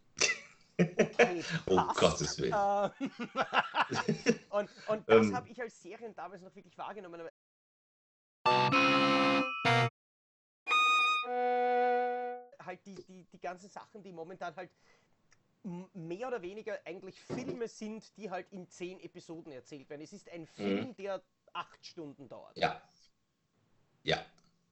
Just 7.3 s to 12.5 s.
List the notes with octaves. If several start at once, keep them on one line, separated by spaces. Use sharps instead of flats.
C2 B2 A5 D6
C4 C#4 F4 E6 D#7
B2 A#3 B3
D#6
B3